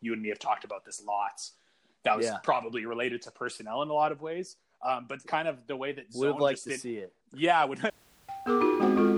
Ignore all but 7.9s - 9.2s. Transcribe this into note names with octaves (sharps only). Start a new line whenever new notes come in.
G5
B3 G#4 A#4 D6
D#4 F4 F#4
G#3 B3 C4 F#4 C5 F#5
G#3 F4 A4